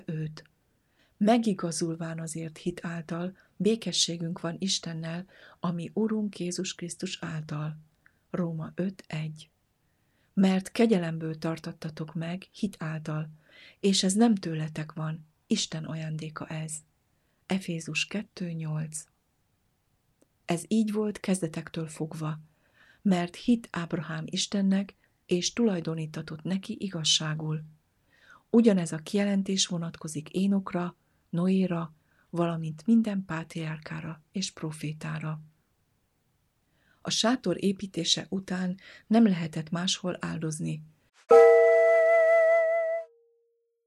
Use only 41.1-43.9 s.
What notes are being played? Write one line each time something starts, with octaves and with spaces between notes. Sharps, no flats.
A#4 E5 G5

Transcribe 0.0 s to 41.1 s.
őt. Megigazulván azért hit által, békességünk van Istennel, ami Urunk Jézus Krisztus által. Róma 5.1 Mert kegyelemből tartattatok meg hit által, és ez nem tőletek van, Isten ajándéka ez. Efézus 2.8 Ez így volt kezdetektől fogva, mert hit Ábrahám Istennek, és tulajdonítatott neki igazságul. Ugyanez a kijelentés vonatkozik Énokra, Noéra, valamint minden pátriárkára és profétára. A sátor építése után nem lehetett máshol áldozni,